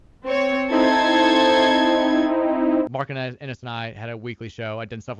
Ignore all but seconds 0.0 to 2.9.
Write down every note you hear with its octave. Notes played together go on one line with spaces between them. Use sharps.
C4 C#5
C4 D#4 E4 A4 C5 G#6